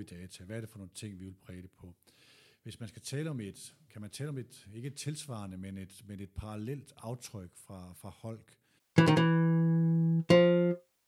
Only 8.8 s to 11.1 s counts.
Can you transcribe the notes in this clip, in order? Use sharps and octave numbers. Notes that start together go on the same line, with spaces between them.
E3
D#3
E3
F3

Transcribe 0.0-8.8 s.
data, hvad er det for nogle ting, vi vil præge det på. Hvis man skal tale om et, kan man tale om et, ikke et tilsvarende, men et, men et parallelt aftryk fra, fra Holk,